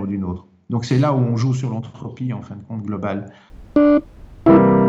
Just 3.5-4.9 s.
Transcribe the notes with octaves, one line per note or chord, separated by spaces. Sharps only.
D4
C3 E3 G3 A#3 E4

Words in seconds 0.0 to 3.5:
ou d'une autre. Donc c'est là où on joue sur l'entropie en fin de compte globale